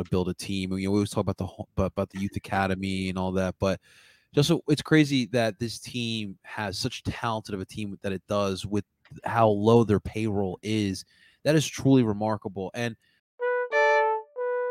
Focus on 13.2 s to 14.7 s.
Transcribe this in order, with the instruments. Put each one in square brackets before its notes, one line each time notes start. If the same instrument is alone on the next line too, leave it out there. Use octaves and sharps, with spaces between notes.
[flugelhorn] B4
[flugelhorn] A4 [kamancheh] D5
[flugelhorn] B4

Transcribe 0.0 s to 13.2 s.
to build a team. You know, we always talk about the about the youth academy and all that, but just it's crazy that this team has such talented of a team that it does with how low their payroll is. That is truly remarkable. And